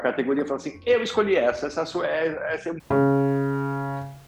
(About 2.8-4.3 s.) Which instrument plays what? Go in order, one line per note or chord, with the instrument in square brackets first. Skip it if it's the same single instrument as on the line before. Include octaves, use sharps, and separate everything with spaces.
[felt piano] C#3